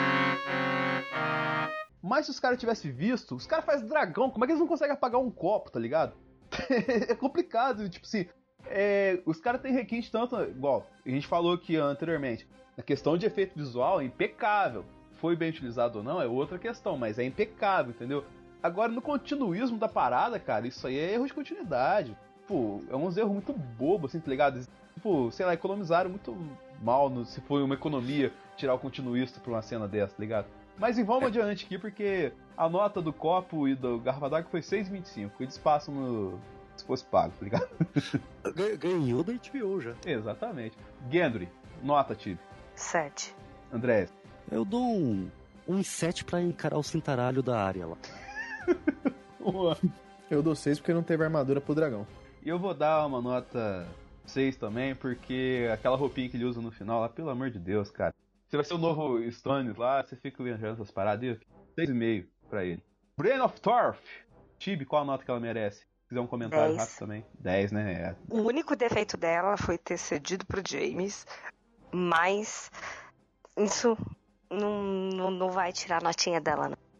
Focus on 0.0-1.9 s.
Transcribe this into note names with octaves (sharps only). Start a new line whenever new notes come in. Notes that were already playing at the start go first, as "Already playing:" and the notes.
Already playing: C#3 F#3 C4 C#5
C#3 F#3 C4
C3 D#3 A#3 D#5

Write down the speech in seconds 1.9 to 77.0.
Mas se os caras tivessem visto, os caras fazem dragão, como é que eles não conseguem apagar um copo, tá ligado? é complicado, tipo assim, é, os caras têm requinte tanto, igual a gente falou aqui anteriormente, a questão de efeito visual é impecável. Foi bem utilizado ou não é outra questão, mas é impecável, entendeu? Agora, no continuismo da parada, cara, isso aí é erro de continuidade. Pô, é uns erros muito bobos, assim, tá ligado? Tipo, sei lá, economizaram muito mal no- se foi uma economia tirar o continuista pra uma cena dessa, tá ligado? Mas vamos adiante aqui, porque a nota do copo e do garrafa d'água foi 6,25. Eles passam no. se fosse pago, tá ligado? Gan- Ganhou da HBO já. Exatamente. Gendry, nota, Tibi. Sete. André, Eu dou um, um 7 pra encarar o cintaralho da área lá. Eu dou seis porque não teve armadura pro dragão. E eu vou dar uma nota 6 também, porque aquela roupinha que ele usa no final lá, pelo amor de Deus, cara. Você vai ser o novo Stones lá, você fica viajando essas paradas e eu fico 6,5 pra ele. Brain of Torf. Tibi, qual a nota que ela merece? Se quiser um comentário Dez. rápido também. 10, né? É. O único defeito dela foi ter cedido pro James, mas isso não, não, não vai tirar a notinha dela, não.